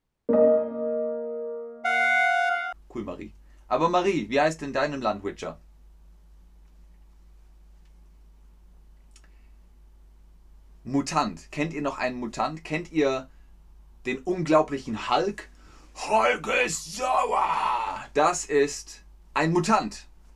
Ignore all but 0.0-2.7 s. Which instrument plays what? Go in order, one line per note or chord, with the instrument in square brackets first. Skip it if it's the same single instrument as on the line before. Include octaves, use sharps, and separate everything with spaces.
[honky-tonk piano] A#3 D#5
[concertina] F5 F#5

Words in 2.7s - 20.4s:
cool, Marie. Aber Marie, wie heißt in deinem Land Witcher? Mutant. Kennt ihr noch einen Mutant? Kennt ihr den unglaublichen Hulk? Hulk ist sauer! Das ist ein Mutant.